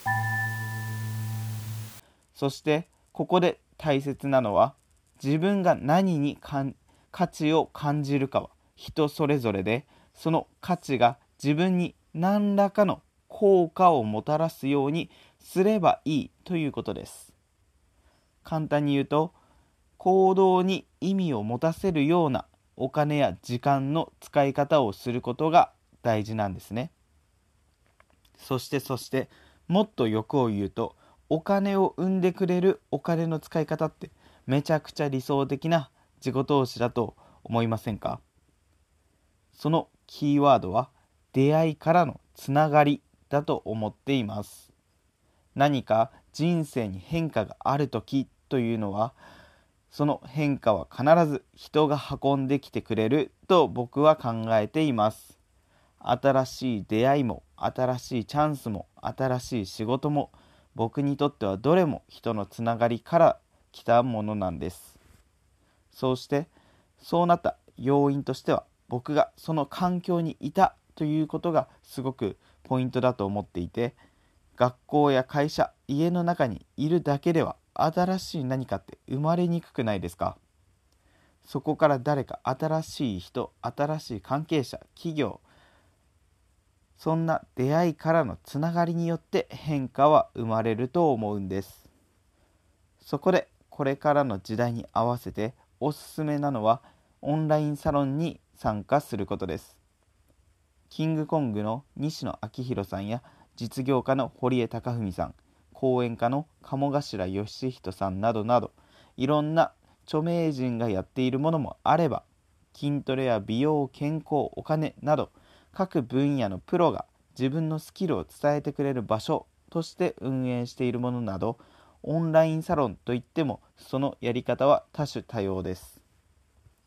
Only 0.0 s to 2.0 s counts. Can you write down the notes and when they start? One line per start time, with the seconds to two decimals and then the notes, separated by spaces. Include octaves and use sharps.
0.06 A2 G5 B5 A6